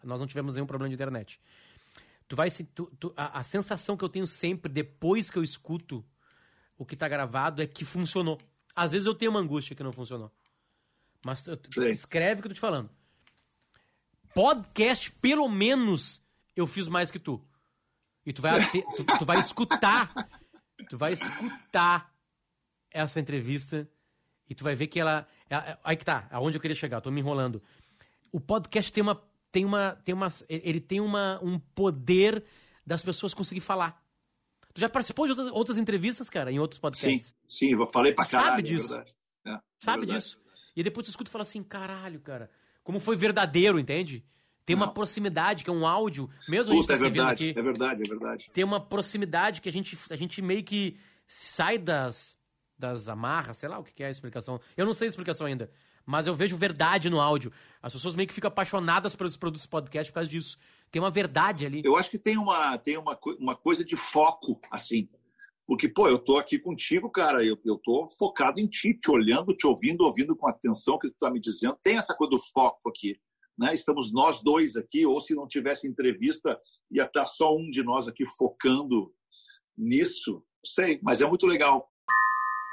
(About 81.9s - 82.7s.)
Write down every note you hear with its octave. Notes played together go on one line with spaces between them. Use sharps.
C6 D6 D#6 A6 A#6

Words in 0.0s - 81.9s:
Nós não tivemos nenhum problema de internet. Tu vai tu- tu- a, a sensação que eu tenho sempre depois que eu escuto o que tá gravado é que funcionou. Às vezes eu tenho uma angústia que não funcionou. Mas tu, escreve o que eu tô te falando. Podcast, pelo menos, eu fiz mais que tu. E tu vai, ate- tu, tu vai escutar. Tu vai escutar essa entrevista e tu vai ver que ela. ela- Aí que tá, aonde eu queria chegar, tô me enrolando. O podcast tem uma. Tem uma. Tem uma ele tem uma, um poder das pessoas conseguir falar. Tu já participou de outras, outras entrevistas, cara, em outros Sim, podcasts? sim, eu falei pra Sabe caralho, disso. é verdade. É, é Sabe verdade. disso? E depois tu escuta e fala assim, caralho, cara, como foi verdadeiro, entende? Tem uma Não. proximidade, que é um áudio, mesmo a gente Puta, tá é verdade, aqui, é verdade, é verdade. tem uma proximidade que a gente, a gente meio que sai das, das amarras, sei lá o que que é a explicação. Eu não sei a explicação ainda, mas eu vejo verdade no áudio. As pessoas meio que ficam apaixonadas pelos produtos podcast por causa disso. Tem uma verdade ali. Eu acho que tem uma, tem uma, uma coisa de foco, assim. Porque, pô, eu tô aqui contigo, cara, eu, eu tô focado em ti, te olhando, te ouvindo, ouvindo com atenção o que tu tá me dizendo. Tem essa coisa do foco aqui, né? Estamos nós dois aqui, ou se não tivesse entrevista, ia estar só um de nós aqui focando nisso. Sei, mas é muito legal.